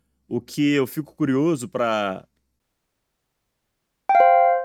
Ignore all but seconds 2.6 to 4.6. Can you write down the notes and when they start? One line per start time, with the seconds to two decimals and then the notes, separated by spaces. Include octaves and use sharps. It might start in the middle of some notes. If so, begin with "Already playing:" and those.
4.09 G5
4.15 F5
4.20 C5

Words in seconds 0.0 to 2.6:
O que eu fico curioso para